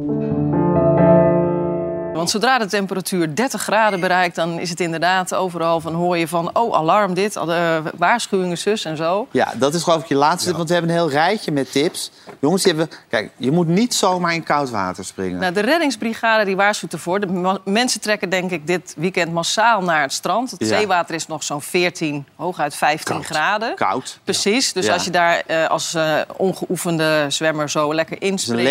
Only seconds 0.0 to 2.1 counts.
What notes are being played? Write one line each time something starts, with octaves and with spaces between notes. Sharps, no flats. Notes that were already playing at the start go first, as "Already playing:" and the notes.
Already playing: D3
A3
D3
F3
D3 E5
F3 E5